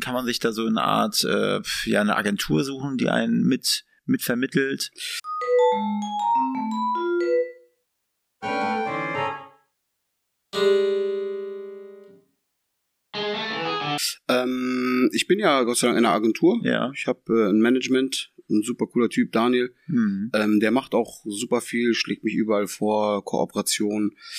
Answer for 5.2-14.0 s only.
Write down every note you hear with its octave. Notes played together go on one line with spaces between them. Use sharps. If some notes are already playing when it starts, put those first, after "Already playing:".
D#6
B4
A5
G#3
G#5
A#5
C4
A3
B5
F4
B4
A3 C#4 D4 B4 G5 C#6 F6
A3 A4 F#5
D3 E3 C#4 D#4 C5 D5
C#3 C#4 G#4 A4 A#5
G3 G#3
G#3
A3
E3
G#4
D3